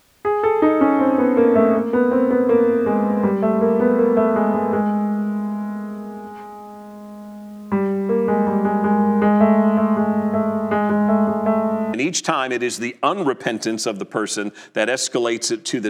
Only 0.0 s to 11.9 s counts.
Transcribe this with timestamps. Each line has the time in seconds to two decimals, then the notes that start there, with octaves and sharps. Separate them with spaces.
0.25 G#4
0.43 A4
0.62 D#4
0.81 C#4
0.99 C4
1.18 B3
1.37 A#3
1.56 A3
1.75 A#3
1.93 B3
2.11 C4
2.31 B3
2.49 A#3
2.86 G#3
3.23 G3
3.42 A3
3.61 A#3
3.80 B3
3.99 A#3
4.17 A3
4.36 G#3
4.54 G#3
4.73 G#3
7.72 G3
8.09 A#3
8.28 G#3
8.47 G3
8.65 G#3
8.84 G#3
9.22 G#3
9.40 A3
9.77 A3
9.97 G#3
10.34 A3
10.71 G#3
10.89 G#3
11.09 A3
11.27 G#3
11.46 A3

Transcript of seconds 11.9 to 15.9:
And each time it is the unrepentance of the person that escalates it to the